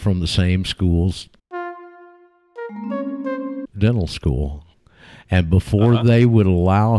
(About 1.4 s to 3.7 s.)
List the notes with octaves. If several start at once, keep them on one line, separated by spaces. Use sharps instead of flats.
F4
A#4
G#3
A#3
C4
C#4 C#5
C5